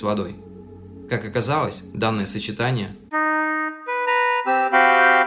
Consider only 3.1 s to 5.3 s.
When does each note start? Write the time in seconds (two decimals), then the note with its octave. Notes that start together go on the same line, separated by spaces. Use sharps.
3.13 D#4
3.87 B4
4.07 B4 A#5
4.47 C4 G4 E6
4.73 C4 F#4 G4 F5 G5 B5